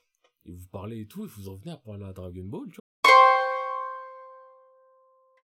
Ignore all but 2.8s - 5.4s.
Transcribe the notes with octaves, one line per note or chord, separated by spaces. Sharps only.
C5 G5 C6 C#6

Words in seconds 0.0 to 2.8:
Et vous parlez et tout, et vous en venez à parler à Dragon Ball, tu